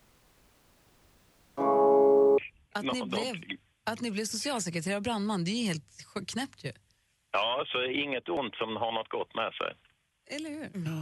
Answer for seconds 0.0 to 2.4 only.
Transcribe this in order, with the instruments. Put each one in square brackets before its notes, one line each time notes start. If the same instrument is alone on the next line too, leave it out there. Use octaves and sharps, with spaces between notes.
[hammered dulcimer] C#3 E3 G#3 A3